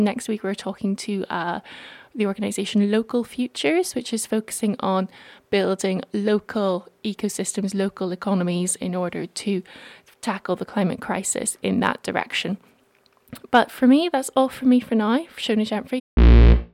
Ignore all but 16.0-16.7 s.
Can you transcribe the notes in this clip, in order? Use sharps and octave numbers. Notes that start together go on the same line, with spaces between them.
A#1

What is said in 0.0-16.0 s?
next week we're talking to uh, the organisation Local Futures, which is focusing on building local ecosystems, local economies in order to tackle the climate crisis in that direction. But for me, that's all for me for now, Shona Gentry.